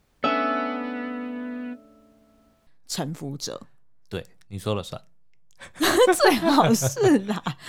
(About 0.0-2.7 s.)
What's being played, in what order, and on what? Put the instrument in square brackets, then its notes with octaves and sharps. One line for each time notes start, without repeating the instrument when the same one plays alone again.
[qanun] A3 C#4 D4 [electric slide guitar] B3 [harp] E5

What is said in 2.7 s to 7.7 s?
臣服者。对，你说了算，最好是啦。